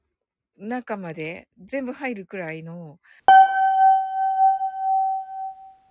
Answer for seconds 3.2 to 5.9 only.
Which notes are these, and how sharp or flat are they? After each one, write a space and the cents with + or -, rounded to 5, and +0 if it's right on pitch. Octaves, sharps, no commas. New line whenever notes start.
G5 -35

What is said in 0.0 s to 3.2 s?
中まで全部入るくらいの